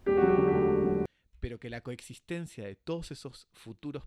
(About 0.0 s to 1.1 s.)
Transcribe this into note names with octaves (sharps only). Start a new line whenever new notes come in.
E1 G4
F#4
F#3
G4
D3
D2 G4
E1
F#3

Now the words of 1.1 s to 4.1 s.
pero que la coexistencia de todos esos futuros